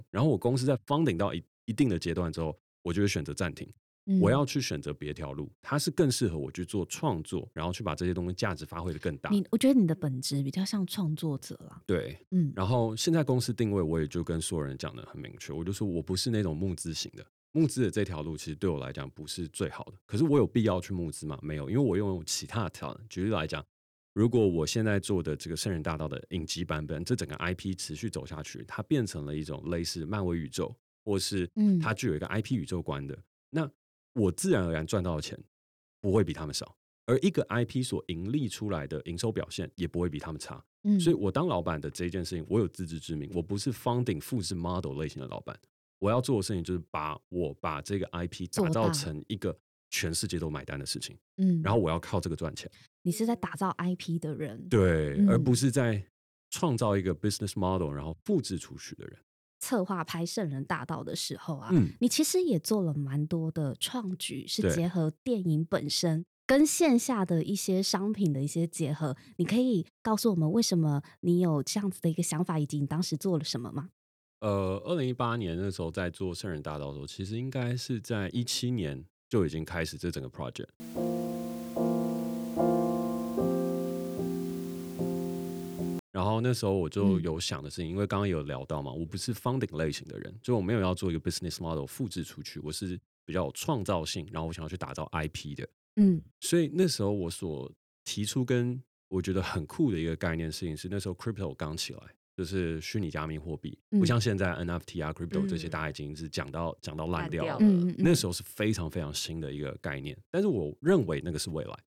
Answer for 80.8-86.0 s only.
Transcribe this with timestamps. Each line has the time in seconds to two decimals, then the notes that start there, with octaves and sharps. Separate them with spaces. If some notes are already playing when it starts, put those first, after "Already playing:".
Already playing: E3 A#3
80.95 E3 A#3 F4 C5
81.76 E3 A#3 F4 C5
82.56 E3 A#3 F4 C5
83.37 F3 C4 G4
84.18 F3 C4 G4
84.99 F3 C4 G4
85.79 F3 C4 G4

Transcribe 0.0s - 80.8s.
然后我公司在 funding 到一一定的阶段之后，我就会选择暂停，嗯 我要去选择别条路，它是更适合我去做创作，然后去把这些东西价值发挥的更大。你，我觉得你的本质比较像创作者啦，对，嗯，然后现在公司定位，我也就跟所有人讲的很明确，我就说我不是那种募资型的，募资的这条路其实对我来讲不是最好的。可是我有必要去募资吗？没有，因为我拥有其他的条件。举例来讲，如果我现在做的这个圣人大道的影集版本，这整个 IP 持续走下去，它变成了一种类似漫威宇宙，或是嗯它具有一个 IP 宇宙观的，那我自然而然赚到的钱不会比他们少。而一个 IP 所盈利出来的营收表现也不会比他们差，嗯。所以我当老板的这一件事情，我有自知之明，我不是 founding 复制 model 类型的老板。我要做的事情就是把我把这个 IP 打造成一个 全世界都买单的事情，嗯，然后我要靠这个赚钱，你是在打造 IP 的人，对，嗯。而不是在 创造一个 business model 然后复制出去的人。策划拍《圣人大道》的时候啊，嗯，你其实也做了蛮多的创举，是结合电影本身跟线下的一些商品的一些结合。你可以告诉我们为什么你有这样子的一个想法，以及你当时做了什么吗？呃，二零一八年那时候在做圣人大道的时候，其实应该是在一七年就已经开始这整个 project。